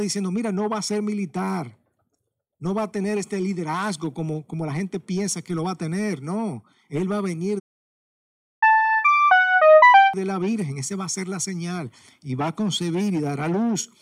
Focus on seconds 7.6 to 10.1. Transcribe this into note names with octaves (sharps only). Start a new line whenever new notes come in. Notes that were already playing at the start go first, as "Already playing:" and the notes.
A5
D6
F#5
D#5
B5
G5